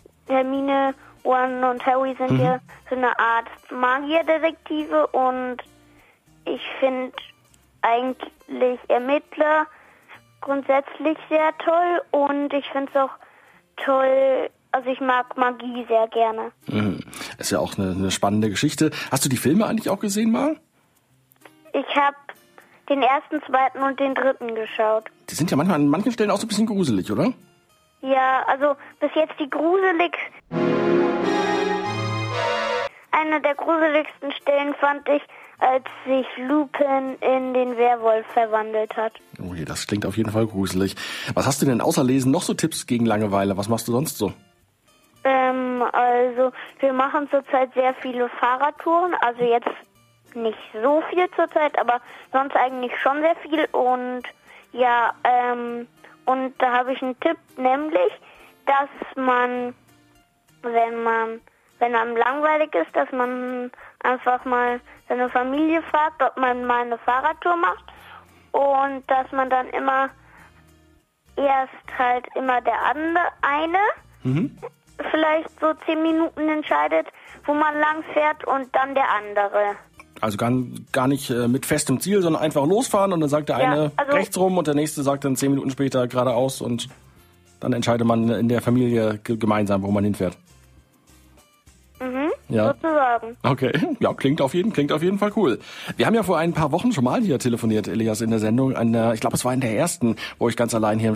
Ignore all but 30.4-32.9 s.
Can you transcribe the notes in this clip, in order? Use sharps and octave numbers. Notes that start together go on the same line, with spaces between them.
B2 E3 F3 G#3 C#4 F4
F#3 E4 G4 G#4 G#5 A#6
A2 C6 D#6
B4 C#5 D5 E5 F5 A#5